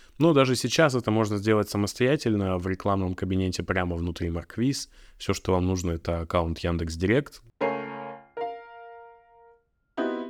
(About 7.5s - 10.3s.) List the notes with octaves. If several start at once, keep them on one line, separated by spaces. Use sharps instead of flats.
C#2 A3 A#4 C#5 G#5 C7
A#4 F5
B3 C4 D#4 E4 F#4 G4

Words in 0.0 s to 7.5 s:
Но даже сейчас это можно сделать самостоятельно в рекламном кабинете прямо внутри Марквиз. Все, что вам нужно, это аккаунт Яндекс Директ